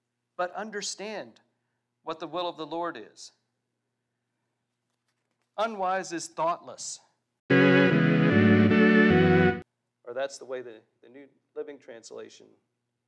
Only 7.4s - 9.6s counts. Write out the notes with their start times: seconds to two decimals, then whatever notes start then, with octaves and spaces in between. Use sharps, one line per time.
7.50 C#3 F#3 C#4 G#4 B4
7.91 C#3 E3 G#3 B3
8.29 G#2 F#3 A3 D4
8.70 F#3 A3 D4 A4
9.10 F#2 E3 B3 F#4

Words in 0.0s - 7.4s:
but understand what the will of the Lord is. Unwise is thoughtless,